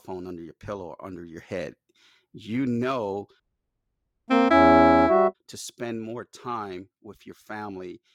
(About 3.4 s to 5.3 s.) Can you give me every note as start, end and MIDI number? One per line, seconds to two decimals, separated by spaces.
4.30 4.48 58
4.30 4.47 60
4.51 5.06 40
4.51 5.06 61
4.51 5.11 64
5.10 5.27 55
5.10 5.27 66
5.10 5.27 76